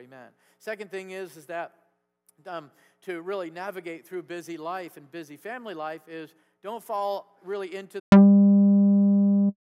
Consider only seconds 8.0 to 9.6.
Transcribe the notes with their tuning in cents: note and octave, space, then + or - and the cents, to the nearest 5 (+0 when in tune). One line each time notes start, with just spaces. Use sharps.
G3 +35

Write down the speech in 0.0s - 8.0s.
Amen. Second thing is, is that um, to really navigate through busy life and busy family life is don't fall really into